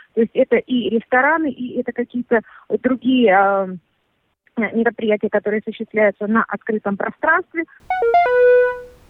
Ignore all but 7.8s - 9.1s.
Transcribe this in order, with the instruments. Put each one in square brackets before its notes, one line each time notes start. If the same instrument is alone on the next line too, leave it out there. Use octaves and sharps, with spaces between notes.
[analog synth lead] F#5
A#4
F5
B4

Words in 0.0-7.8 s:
то есть это и рестораны, и это какие-то другие а, мероприятия, которые осуществляются на открытом пространстве,